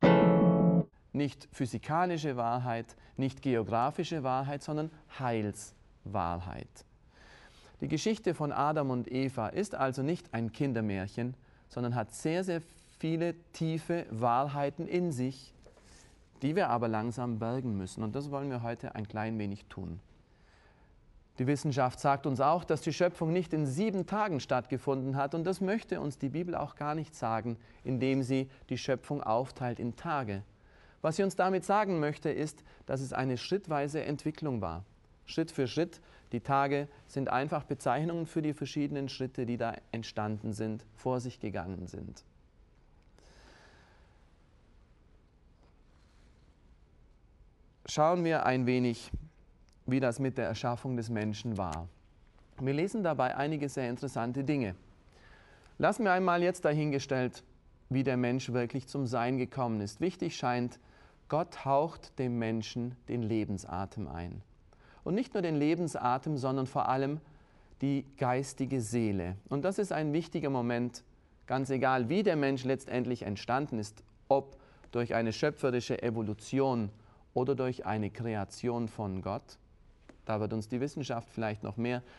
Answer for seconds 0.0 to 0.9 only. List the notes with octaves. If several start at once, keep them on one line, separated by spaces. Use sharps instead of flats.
D#2 C#3 E3 F3 A3 C#4
F3
F3
F3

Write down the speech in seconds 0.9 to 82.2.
nicht physikalische Wahrheit, nicht geografische Wahrheit, sondern Heilswahrheit. Die Geschichte von Adam und Eva ist also nicht ein Kindermärchen, sondern hat sehr, sehr viele tiefe Wahrheiten in sich, die wir aber langsam bergen müssen. Und das wollen wir heute ein klein wenig tun. Die Wissenschaft sagt uns auch, dass die Schöpfung nicht in sieben Tagen stattgefunden hat. Und das möchte uns die Bibel auch gar nicht sagen, indem sie die Schöpfung aufteilt in Tage. Was sie uns damit sagen möchte, ist, dass es eine schrittweise Entwicklung war. Schritt für Schritt. Die Tage sind einfach Bezeichnungen für die verschiedenen Schritte, die da entstanden sind, vor sich gegangen sind. Schauen wir ein wenig, wie das mit der Erschaffung des Menschen war. Wir lesen dabei einige sehr interessante Dinge. Lassen wir einmal jetzt dahingestellt, wie der Mensch wirklich zum Sein gekommen ist. Wichtig scheint, Gott haucht dem Menschen den Lebensatem ein. Und nicht nur den Lebensatem, sondern vor allem die geistige Seele. Und das ist ein wichtiger Moment, ganz egal, wie der Mensch letztendlich entstanden ist, ob durch eine schöpferische Evolution oder durch eine Kreation von Gott. Da wird uns die Wissenschaft vielleicht noch mehr